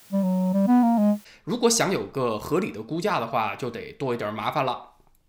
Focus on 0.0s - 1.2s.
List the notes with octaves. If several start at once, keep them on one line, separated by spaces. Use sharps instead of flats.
G3
F#3
G3
B3
A#3
G#3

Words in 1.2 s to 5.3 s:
如果想有个合理的估价的话，就得多一点麻烦了，